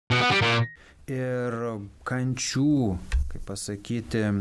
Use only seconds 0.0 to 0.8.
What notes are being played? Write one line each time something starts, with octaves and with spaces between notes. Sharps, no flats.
B2
B3
G3
A#2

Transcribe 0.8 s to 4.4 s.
ir kančių, kaip pasakyti,